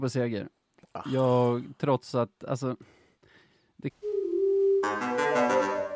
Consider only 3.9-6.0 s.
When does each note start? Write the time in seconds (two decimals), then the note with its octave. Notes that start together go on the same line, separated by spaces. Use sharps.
4.03 G#4
4.12 G4
4.22 F4
4.32 G4
4.83 G#2
5.00 B2
5.09 B4
5.18 D3
5.31 D#5
5.35 B2 D5
5.49 G2 C5
5.61 G2
5.70 D#5
5.75 D5